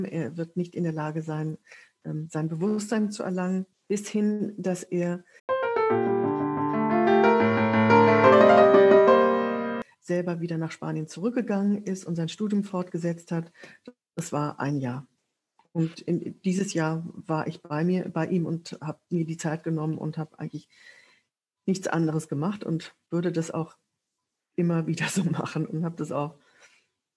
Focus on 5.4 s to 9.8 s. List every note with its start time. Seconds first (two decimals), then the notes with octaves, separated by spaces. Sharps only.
5.49 C5
5.63 A#4
5.76 A4
5.90 A#2 G4
6.06 G3
6.24 D3
6.40 D3
6.57 D3
6.73 A3
6.90 A3 F4
7.07 A3 G4
7.24 A3 A#4
7.40 A2
7.57 A2
7.73 A2
7.90 D3 A#4
8.07 A3
8.24 C3 C5
8.32 D5
8.40 G3 D#5
8.49 F5
8.58 C3 D#5
8.74 G3 D5
8.91 G3 D#5
9.07 A#3 C5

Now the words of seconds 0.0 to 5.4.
Er wird nicht in der Lage sein, ähm, sein Bewusstsein zu erlangen, bis hin, dass er